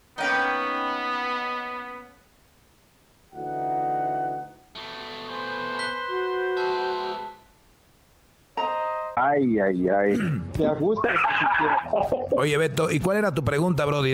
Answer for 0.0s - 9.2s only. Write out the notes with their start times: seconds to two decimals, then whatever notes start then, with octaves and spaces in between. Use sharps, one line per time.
0.18 A#3 B3 C#4 D#4 B4 G5
3.33 D2 E3 D#4 F#5
4.75 B2 A3
5.29 B4 C5 G#5
5.79 F#6 B6 G7
6.09 F#4
6.57 G#3 E5 A5
8.57 C5 D#5 A#5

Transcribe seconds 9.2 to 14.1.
Ay, ay, ay. Te gusta. Oye, Beto, ¿y cuál era tu pregunta, Brody?